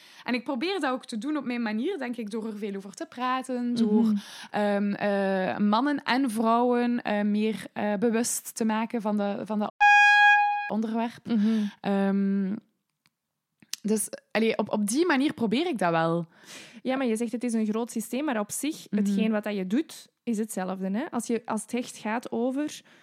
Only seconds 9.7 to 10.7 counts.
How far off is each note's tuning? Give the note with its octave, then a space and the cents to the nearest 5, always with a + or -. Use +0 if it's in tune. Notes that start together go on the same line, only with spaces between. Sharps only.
G#5 -15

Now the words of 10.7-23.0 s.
onderwerp. Mhm. Ehm, dus allee, op, op die manier probeer ik dat wel. Ja, maar je zegt het is een groot systeem, maar op zich, Mhm. hetgeen wat dat je doet, is hetzelfde. Hè? Als, je, als het echt gaat over